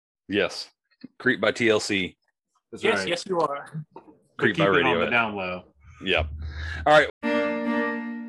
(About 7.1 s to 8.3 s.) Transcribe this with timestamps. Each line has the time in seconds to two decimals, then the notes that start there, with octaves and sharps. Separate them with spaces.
7.23 A#3 D4
7.66 A#3 D4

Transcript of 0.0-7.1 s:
Yes. Creep by TLC. That's Yes, right. yes, you are. Creep keep by it on the down low. Yep. All right.